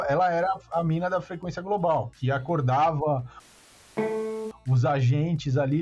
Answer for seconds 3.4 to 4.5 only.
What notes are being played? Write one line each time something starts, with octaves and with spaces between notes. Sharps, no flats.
A3